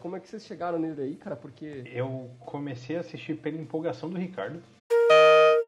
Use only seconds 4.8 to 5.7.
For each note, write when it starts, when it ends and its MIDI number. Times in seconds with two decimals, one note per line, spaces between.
4.90 5.59 70
5.10 5.53 75